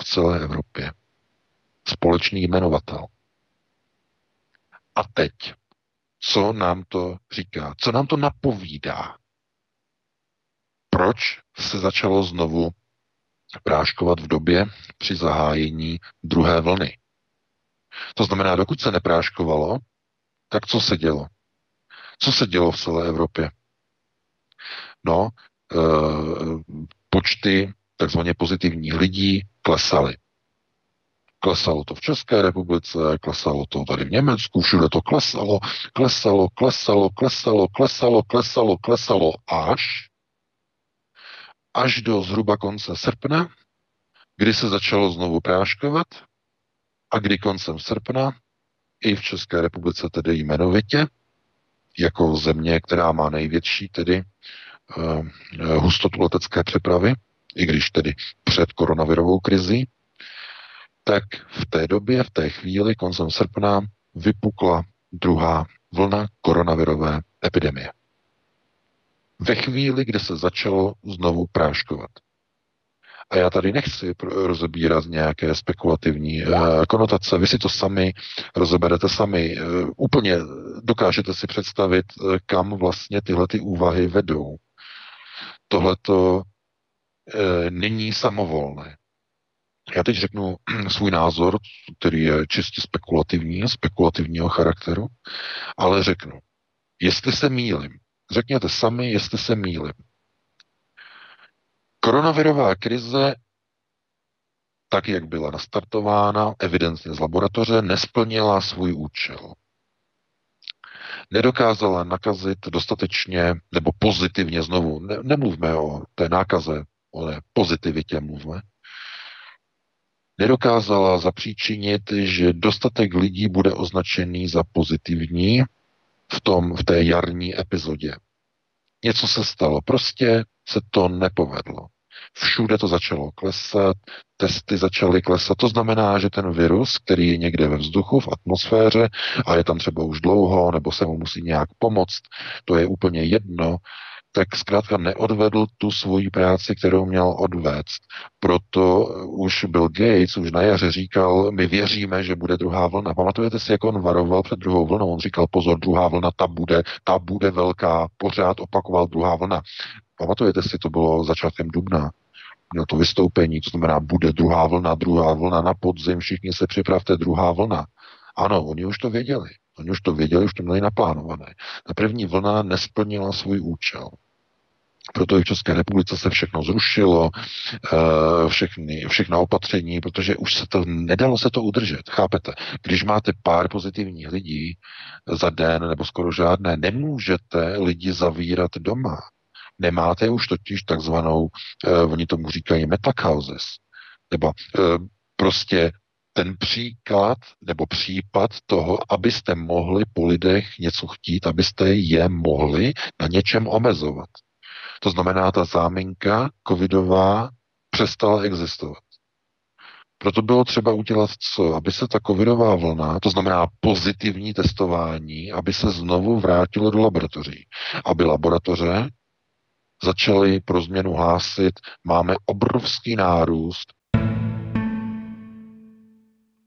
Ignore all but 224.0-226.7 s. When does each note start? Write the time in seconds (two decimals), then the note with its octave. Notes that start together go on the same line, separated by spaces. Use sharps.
224.14 A2 E3
224.75 A3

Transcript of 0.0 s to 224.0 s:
celé Evropě společný jmenovatel. A teď, co nám to říká? Co nám to napovídá? Proč se začalo znovu práškovat v době při zahájení druhé vlny? To znamená, dokud se nepráškovalo, tak co se dělo? Co se dělo v celé Evropě? No, počty takzvaně pozitivních lidí klesaly. Klesalo to v České republice, klesalo to tady v Německu, všude to klesalo, klesalo, klesalo, klesalo, klesalo, klesalo, klesalo až až do zhruba konce srpna, kdy se začalo znovu práškovat a kdy koncem srpna i v České republice tedy jmenovitě, jako země, která má největší tedy hustotu letecké přepravy, i když tedy před koronavirovou krizí, tak v té době, v té chvíli, koncem srpna, vypukla druhá vlna koronavirové epidemie. Ve chvíli, kdy se začalo znovu práškovat. A já tady nechci rozebírat nějaké spekulativní uh, konotace. Vy si to sami rozeberete sami. Úplně dokážete si představit, kam vlastně tyhle ty úvahy vedou. Tohle to není samovolné. Já teď řeknu svůj názor, který je čistě spekulativní, spekulativního charakteru, ale řeknu, jestli se mýlim, řekněte sami, jestli se mýlim. Koronavirová krize, tak jak byla nastartována, evidentně z laboratoře, nesplnila svůj účel. Nedokázala nakazit dostatečně, nebo pozitivně znovu, ne, nemluvme o té nákaze, o pozitivitě mluvme, nedokázala zapříčinit, že dostatek lidí bude označený za pozitivní v, tom, v té jarní epizodě. Něco se stalo, prostě se to nepovedlo. Všude to začalo klesat, testy začaly klesat. To znamená, že ten virus, který je někde ve vzduchu, v atmosféře a je tam třeba už dlouho, nebo se mu musí nějak pomoct, to je úplně jedno, tak zkrátka neodvedl tu svoji práci, kterou měl odvést. Proto už Bill Gates už na jaře říkal, my věříme, že bude druhá vlna. Pamatujete si, jak on varoval před druhou vlnou? On říkal, pozor, druhá vlna, ta bude, ta bude velká. Pořád opakoval druhá vlna. Pamatujete si, to bylo začátkem dubna měl to vystoupení, to znamená, bude druhá vlna, druhá vlna na podzim, všichni se připravte, druhá vlna. Ano, oni už to věděli. Oni už to věděli, už to měli naplánované. Ta první vlna nesplnila svůj účel. Proto i v České republice se všechno zrušilo, eh, všechny, všechna opatření, protože už se to, nedalo se to udržet. Chápete? Když máte pár pozitivních lidí za den nebo skoro žádné, nemůžete lidi zavírat doma. Nemáte už totiž takzvanou, eh, oni tomu říkají metacauses, nebo eh, prostě ten příklad nebo případ toho, abyste mohli po lidech něco chtít, abyste je mohli na něčem omezovat. To znamená, ta záminka covidová přestala existovat. Proto bylo třeba udělat co? Aby se ta covidová vlna, to znamená pozitivní testování, aby se znovu vrátilo do laboratoří. Aby laboratoře začaly pro změnu hlásit, máme obrovský nárůst